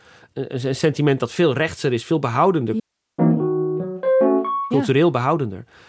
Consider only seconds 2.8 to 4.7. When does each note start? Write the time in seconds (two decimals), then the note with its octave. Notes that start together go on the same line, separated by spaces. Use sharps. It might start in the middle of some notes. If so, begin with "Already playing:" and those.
3.19 E3 F#3 A#3 C4 D#4
3.37 D#3 F#4
3.80 F#3
4.03 C5
4.21 A3 C#4 F#4
4.45 C#6